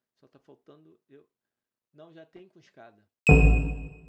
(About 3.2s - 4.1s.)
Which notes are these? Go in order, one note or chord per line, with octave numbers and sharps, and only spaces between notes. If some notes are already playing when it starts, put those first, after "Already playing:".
A1 D3 D#7